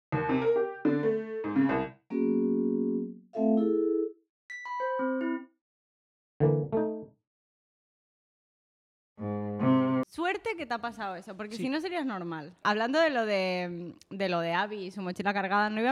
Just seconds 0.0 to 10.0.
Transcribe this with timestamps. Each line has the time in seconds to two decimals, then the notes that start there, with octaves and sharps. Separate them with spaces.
0.12 D#2
0.29 C3
0.42 A#4
0.56 G4
0.85 D3
1.03 A3
1.44 G#2
1.56 C#3
1.69 C2
2.10 F#3 A#3 B3 C#4 F#4 G#4
3.33 A3 C4 F4 A4 E5 F5
3.57 E4 G#4 A4
4.50 B6
4.65 B5
4.80 C5
4.99 C4
5.21 E4
6.40 D3 E3 A#3
6.73 A3 D#4
9.19 G#2
9.60 C3